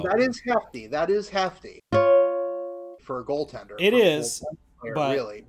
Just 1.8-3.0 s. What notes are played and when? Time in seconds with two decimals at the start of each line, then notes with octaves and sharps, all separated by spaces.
1.92 F4 C#5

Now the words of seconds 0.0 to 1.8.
that is hefty. That is hefty